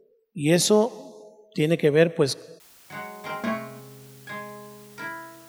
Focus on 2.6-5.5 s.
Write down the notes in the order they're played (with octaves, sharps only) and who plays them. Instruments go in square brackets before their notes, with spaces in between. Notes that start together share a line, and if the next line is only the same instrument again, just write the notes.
[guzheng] F#3 G#3 F#5
G#3 C4 A#4
[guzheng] C3 C#5 A#5 [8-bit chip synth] A3
[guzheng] G#3 G#5
E4 A#4